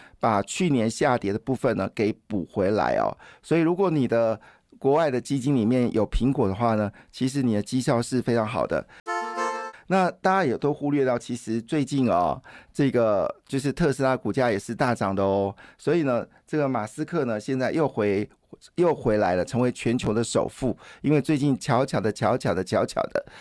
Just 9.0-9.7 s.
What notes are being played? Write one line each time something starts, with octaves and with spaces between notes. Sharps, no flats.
F4 A4
A#3
A#3 A4 C5
A#3